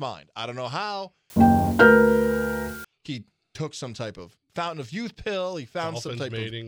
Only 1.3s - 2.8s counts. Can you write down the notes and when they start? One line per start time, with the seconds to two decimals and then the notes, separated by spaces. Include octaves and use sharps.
1.36 F#1 D#2 G5
1.79 D2 A#4 B4 F6 G6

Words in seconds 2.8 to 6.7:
he took some type of fountain of youth pill. He found some type mating.